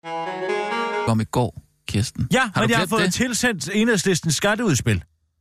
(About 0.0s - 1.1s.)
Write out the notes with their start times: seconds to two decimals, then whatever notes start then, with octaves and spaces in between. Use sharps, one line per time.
0.05 E3
0.26 F#3
0.42 F#3
0.48 G#3
0.70 A#3
0.92 G#3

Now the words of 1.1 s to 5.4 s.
om i går, Kirsten. Ja, har men jeg har fået det? tilsendt enhedslistens skatteudspil.